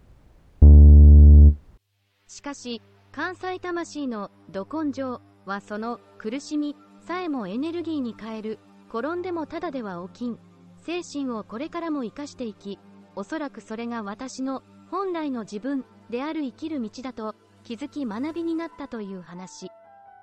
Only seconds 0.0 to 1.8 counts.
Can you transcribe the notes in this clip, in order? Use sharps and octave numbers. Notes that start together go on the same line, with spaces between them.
D2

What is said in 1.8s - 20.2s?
しかし、関西魂のど根性はその苦しみさえもエネルギーに変える、転んでもただでは起きん、精神をこれからも生かしていき、おそらくそれが私の本来の自分である生きる道だと気づき学びになったという話